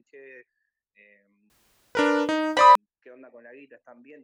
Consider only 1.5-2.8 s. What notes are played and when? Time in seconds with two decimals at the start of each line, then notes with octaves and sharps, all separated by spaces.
1.95 D4 A#4 B4
2.29 D#4
2.57 C5 D5 B5 D#6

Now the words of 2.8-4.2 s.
¿qué onda con la guita? ¿Están bien?